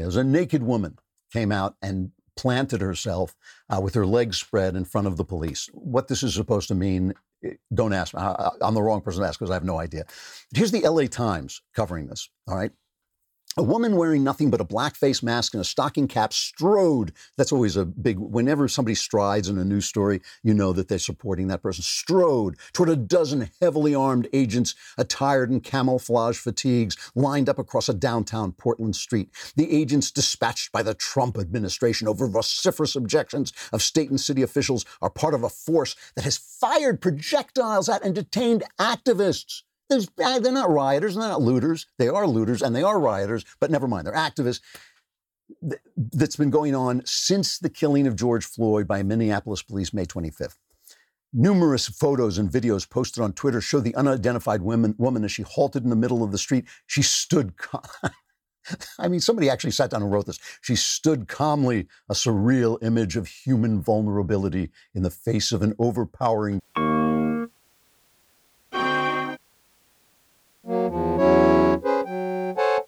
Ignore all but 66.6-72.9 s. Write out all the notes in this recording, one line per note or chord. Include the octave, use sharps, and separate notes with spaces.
D#2 A#3 C#6
D3 C4 D#4 F#4 G5
F#3 A#3
E2 F3
E2 F#3 C#4 E4 C#5
C#4 G#4 B4 C5
F#3 G5
A4 C5 C#5 F#5 G#5 A5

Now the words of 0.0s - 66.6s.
There was a naked woman came out and planted herself uh, with her legs spread in front of the police. What this is supposed to mean, eh, don't ask me. I, I'm the wrong person to ask because I have no idea. Here's the LA Times covering this. All right. A woman wearing nothing but a black face mask and a stocking cap strode. That's always a big, whenever somebody strides in a news story, you know that they're supporting that person. Strode toward a dozen heavily armed agents attired in camouflage fatigues lined up across a downtown Portland street. The agents dispatched by the Trump administration over vociferous objections of state and city officials are part of a force that has fired projectiles at and detained activists. There's, uh, they're not rioters, they're not looters. They are looters and they are rioters, but never mind, they're activists. That's been going on since the killing of George Floyd by Minneapolis police May 25th. Numerous photos and videos posted on Twitter show the unidentified woman, woman as she halted in the middle of the street. She stood. I mean, somebody actually sat down and wrote this. She stood calmly, a surreal image of human vulnerability in the face of an overpowering